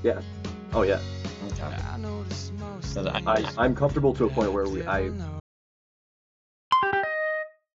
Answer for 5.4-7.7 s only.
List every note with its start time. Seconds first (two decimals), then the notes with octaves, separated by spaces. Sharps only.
6.72 C6
6.83 G4
6.93 G4
7.03 D#5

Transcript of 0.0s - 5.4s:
yeah, oh yeah, Okay. 'Cause I- I I'm comfortable to a point where we I